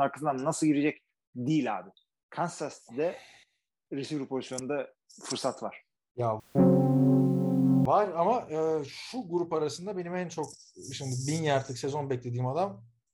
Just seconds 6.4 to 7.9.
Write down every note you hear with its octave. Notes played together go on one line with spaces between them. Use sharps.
C#3 F#3 C4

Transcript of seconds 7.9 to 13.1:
var ama e, şu grup arasında benim en çok şimdi bin yardlık sezon beklediğim adam